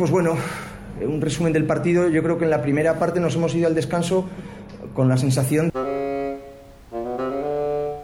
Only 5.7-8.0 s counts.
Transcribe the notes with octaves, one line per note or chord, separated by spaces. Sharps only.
C3
C#3
A#2
B2
C3
C#3
D3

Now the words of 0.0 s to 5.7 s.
pues bueno, un resumen del partido, yo creo que en la primera parte nos hemos ido al descanso con la sensación